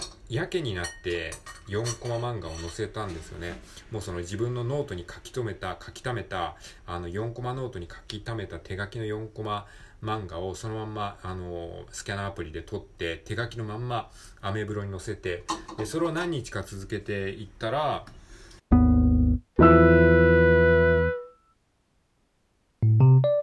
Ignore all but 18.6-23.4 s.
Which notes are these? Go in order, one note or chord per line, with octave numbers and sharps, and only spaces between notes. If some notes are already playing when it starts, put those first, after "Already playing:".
G#1 D#2 B3
E2 F3 E4 B4 E6
A2
C3
D5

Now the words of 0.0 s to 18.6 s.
やけになって 4コマ漫画を載せたんですよね。もうその自分のノートに書き留めた、書き溜めた、あの4コマノートに書き溜めた手書きの4コマ 漫画をそのまんま、あの、スキャナーアプリで撮って、手書きのまんまアメブロに載せて、で、それを何日か続けていったら、